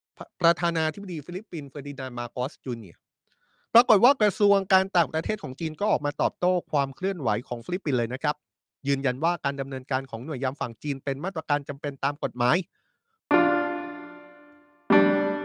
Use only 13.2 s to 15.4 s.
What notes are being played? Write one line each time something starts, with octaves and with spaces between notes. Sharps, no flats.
D4 F4
G3 D4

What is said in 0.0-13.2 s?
ประธานาธิบดีฟิลิปปินส์เฟอร์ดินานด์มาร์กอสจูเนียร์ปรากฏว่ากระทรวงการต่างประเทศของจีนก็ออกมาตอบโต้ความเคลื่อนไหวของฟิลิปปินส์เลยนะครับยืนยันว่าการดำเนินการของหน่วยยามฝั่งจีนเป็นมาตรการจำเป็นตามกฎหมาย